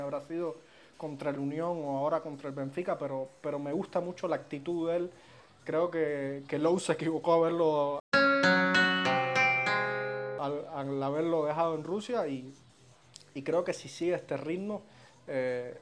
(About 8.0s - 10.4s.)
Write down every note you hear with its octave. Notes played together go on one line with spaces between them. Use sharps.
C#4
F#3
F#4
C3
C4
G#3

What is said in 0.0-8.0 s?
habrá sido contra el Unión o ahora contra el Benfica, pero, pero me gusta mucho la actitud de él. Creo que, que Lowe se equivocó haberlo,